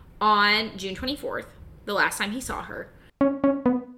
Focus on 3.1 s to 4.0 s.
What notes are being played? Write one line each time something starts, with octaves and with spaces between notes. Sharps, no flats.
C#4
C#4
B3